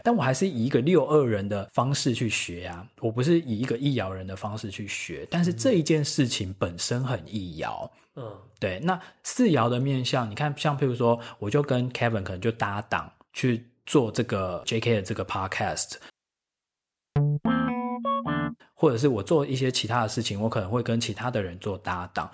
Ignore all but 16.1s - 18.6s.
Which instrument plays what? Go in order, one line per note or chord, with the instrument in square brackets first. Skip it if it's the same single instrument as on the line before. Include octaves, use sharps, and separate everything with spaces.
[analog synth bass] D3
[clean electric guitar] E2 C4 [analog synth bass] A#3
[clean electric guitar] B3
C#5
E2 D3 D4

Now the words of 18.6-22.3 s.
或者是我做一些其他的事情，我可能会跟其他的人做搭档。